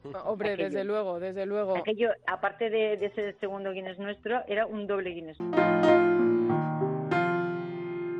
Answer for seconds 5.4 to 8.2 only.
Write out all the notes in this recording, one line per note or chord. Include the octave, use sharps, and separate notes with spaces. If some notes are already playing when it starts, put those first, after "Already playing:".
Already playing: A2 F3
D#4
A2 F3 F4
D#4
F3 F4
A#2
D#3
C3
F3 F4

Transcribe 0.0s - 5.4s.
Hombre, aquello. desde luego, desde luego. Aquello, aparte de, de ese segundo Guinness nuestro, era un doble Guinness.